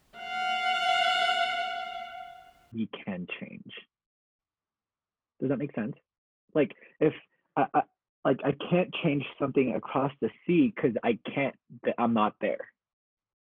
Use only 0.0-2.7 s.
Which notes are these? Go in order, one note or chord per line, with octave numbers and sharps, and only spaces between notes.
F5 F#5